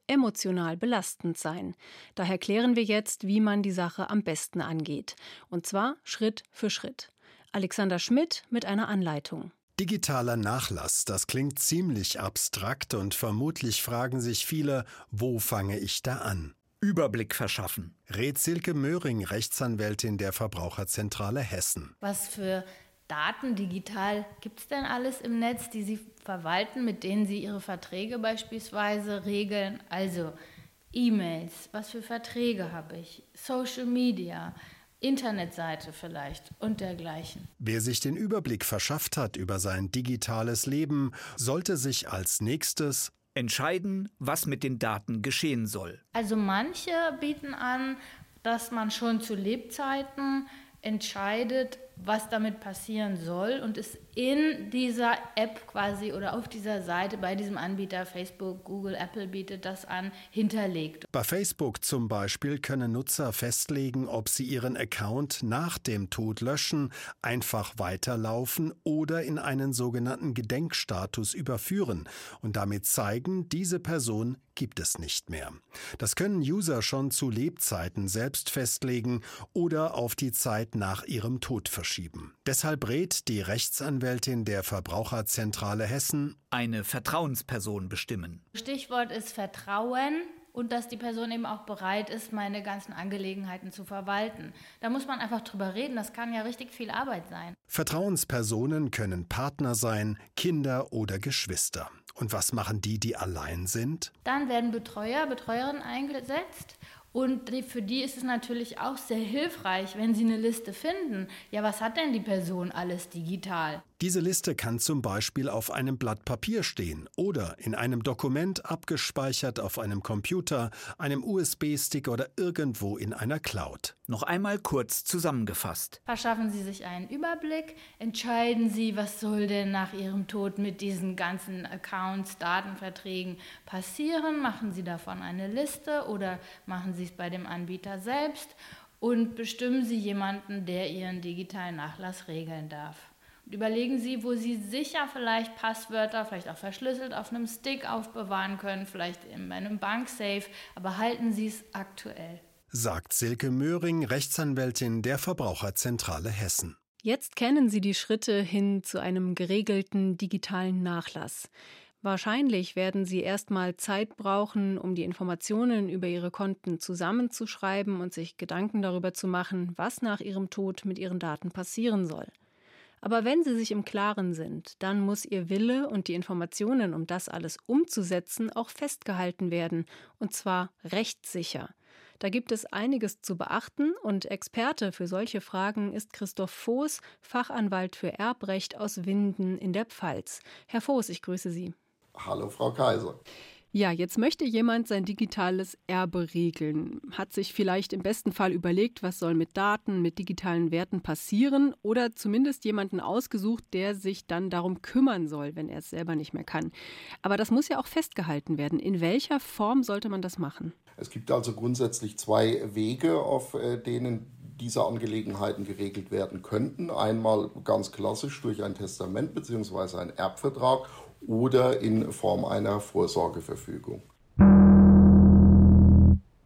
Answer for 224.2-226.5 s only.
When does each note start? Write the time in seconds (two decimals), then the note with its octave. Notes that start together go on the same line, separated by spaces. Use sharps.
224.39 E1 G3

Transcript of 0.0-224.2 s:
emotional belastend sein. Daher klären wir jetzt, wie man die Sache am besten angeht. Und zwar Schritt für Schritt. Alexander Schmidt mit einer Anleitung. Digitaler Nachlass, das klingt ziemlich abstrakt und vermutlich fragen sich viele, wo fange ich da an? Überblick verschaffen. Rät Silke Möhring, Rechtsanwältin der Verbraucherzentrale Hessen. Was für Daten digital gibt es denn alles im Netz, die Sie verwalten, mit denen Sie Ihre Verträge beispielsweise regeln? Also E-Mails, was für Verträge habe ich? Social Media, Internetseite vielleicht und dergleichen. Wer sich den Überblick verschafft hat über sein digitales Leben, sollte sich als nächstes entscheiden, was mit den Daten geschehen soll. Also manche bieten an, dass man schon zu Lebzeiten entscheidet, was damit passieren soll und es in dieser App quasi oder auf dieser Seite bei diesem Anbieter Facebook, Google, Apple bietet das an, hinterlegt. Bei Facebook zum Beispiel können Nutzer festlegen, ob sie ihren Account nach dem Tod löschen, einfach weiterlaufen oder in einen sogenannten Gedenkstatus überführen und damit zeigen, diese Person gibt es nicht mehr. Das können User schon zu Lebzeiten selbst festlegen oder auf die Zeit nach ihrem Tod verschieben. Deshalb rät die Rechtsanwältin der Verbraucherzentrale Hessen eine Vertrauensperson bestimmen. Stichwort ist Vertrauen und dass die Person eben auch bereit ist, meine ganzen Angelegenheiten zu verwalten. Da muss man einfach drüber reden, das kann ja richtig viel Arbeit sein. Vertrauenspersonen können Partner sein, Kinder oder Geschwister. Und was machen die, die allein sind? Dann werden Betreuer, Betreuerinnen eingesetzt und für die ist es natürlich auch sehr hilfreich, wenn sie eine Liste finden. Ja, was hat denn die Person alles digital? Diese Liste kann zum Beispiel auf einem Blatt Papier stehen oder in einem Dokument abgespeichert auf einem Computer, einem USB-Stick oder irgendwo in einer Cloud. Noch einmal kurz zusammengefasst. Verschaffen Sie sich einen Überblick, entscheiden Sie, was soll denn nach Ihrem Tod mit diesen ganzen Accounts, Datenverträgen passieren, machen Sie davon eine Liste oder machen Sie es bei dem Anbieter selbst und bestimmen Sie jemanden, der Ihren digitalen Nachlass regeln darf. Und überlegen Sie, wo Sie sicher vielleicht Passwörter, vielleicht auch verschlüsselt auf einem Stick aufbewahren können, vielleicht in einem Banksafe, aber halten Sie es aktuell. Sagt Silke Möhring, Rechtsanwältin der Verbraucherzentrale Hessen. Jetzt kennen Sie die Schritte hin zu einem geregelten digitalen Nachlass. Wahrscheinlich werden Sie erstmal Zeit brauchen, um die Informationen über Ihre Konten zusammenzuschreiben und sich Gedanken darüber zu machen, was nach Ihrem Tod mit Ihren Daten passieren soll. Aber wenn sie sich im Klaren sind, dann muss ihr Wille und die Informationen, um das alles umzusetzen, auch festgehalten werden, und zwar rechtssicher. Da gibt es einiges zu beachten und Experte für solche Fragen ist Christoph Voß, Fachanwalt für Erbrecht aus Winden in der Pfalz. Herr Voß, ich grüße Sie. Hallo, Frau Kaiser. Ja, jetzt möchte jemand sein digitales Erbe regeln, hat sich vielleicht im besten Fall überlegt, was soll mit Daten, mit digitalen Werten passieren oder zumindest jemanden ausgesucht, der sich dann darum kümmern soll, wenn er es selber nicht mehr kann. Aber das muss ja auch festgehalten werden. In welcher Form sollte man das machen? Es gibt also grundsätzlich zwei Wege, auf äh, denen diese Angelegenheiten geregelt werden könnten. Einmal ganz klassisch durch ein Testament bzw. einen Erbvertrag oder in Form einer Vorsorgeverfügung.